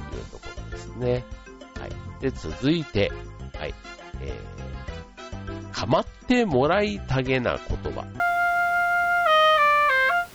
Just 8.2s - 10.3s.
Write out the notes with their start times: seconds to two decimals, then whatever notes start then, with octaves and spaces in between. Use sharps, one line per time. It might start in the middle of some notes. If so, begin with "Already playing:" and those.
Already playing: F5
9.26 D#5
9.58 D5
9.89 C5
10.10 F5